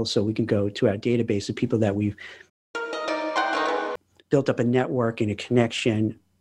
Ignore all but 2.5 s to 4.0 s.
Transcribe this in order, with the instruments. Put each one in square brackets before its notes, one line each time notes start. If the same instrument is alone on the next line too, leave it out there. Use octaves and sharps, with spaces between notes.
[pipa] A#4
D#5
D#4 D5
F#5 G5 C6
D3 D#3 D#4
G#3 B3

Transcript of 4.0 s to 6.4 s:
built up a network and a connection